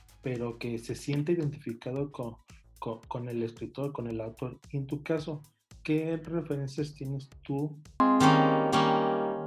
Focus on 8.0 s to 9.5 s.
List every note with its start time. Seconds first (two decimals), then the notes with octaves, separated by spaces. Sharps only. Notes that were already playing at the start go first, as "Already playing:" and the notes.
Already playing: G#3 C4 F4 G#4
8.20 D#3 G3 A#3 C#4
8.72 D#3 G3 A#3 C#4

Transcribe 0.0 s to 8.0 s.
pero que se siente identificado con, con, con el escritor, con el autor. Y en tu caso, ¿qué referencias tienes tú